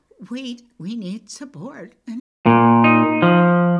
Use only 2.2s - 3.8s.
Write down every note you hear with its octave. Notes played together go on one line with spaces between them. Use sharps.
A#2
D#4
F3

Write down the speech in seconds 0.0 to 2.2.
We, we need support and